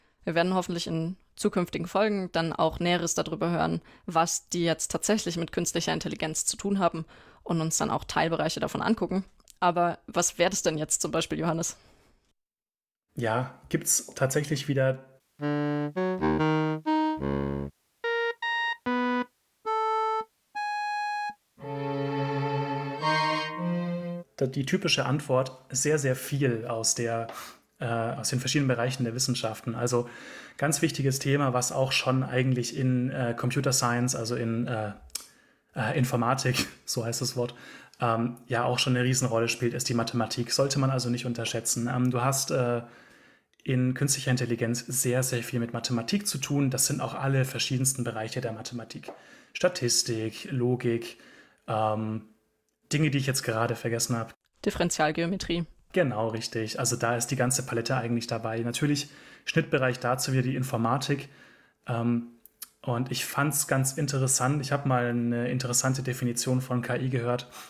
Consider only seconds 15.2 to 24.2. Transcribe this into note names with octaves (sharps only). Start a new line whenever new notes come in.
D3
F#3
D#2
D#3
D#4
C#2
A#4
A#5
B3
A4
G#5
C#3 A4
D#3 D#5 A#5 C6 C#6 G6
F3 C5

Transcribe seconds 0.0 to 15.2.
Wir werden hoffentlich in zukünftigen Folgen dann auch Näheres darüber hören, was die jetzt tatsächlich mit künstlicher Intelligenz zu tun haben und uns dann auch Teilbereiche davon angucken. Aber was wäre das denn jetzt zum Beispiel, Johannes? Ja, gibt es tatsächlich wieder